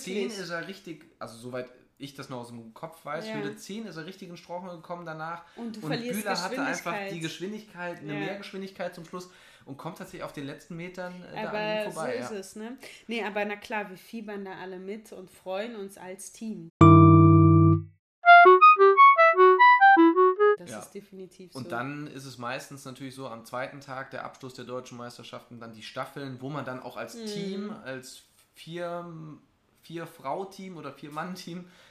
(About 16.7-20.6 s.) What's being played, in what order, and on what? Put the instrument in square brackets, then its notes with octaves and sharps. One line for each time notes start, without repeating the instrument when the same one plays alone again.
[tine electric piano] G2 D#3 E4 D6
[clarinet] F5
F#4
D#6
G4
C#6
E5
F#4
B5
G5
E4
F#4
G#4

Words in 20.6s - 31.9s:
Das ja. ist definitiv so. Und dann ist es meistens natürlich so am zweiten Tag der Abschluss der deutschen Meisterschaften dann die Staffeln, wo man dann auch als mhm. Team, als vier, vier Frau-Team oder vier Mann-Team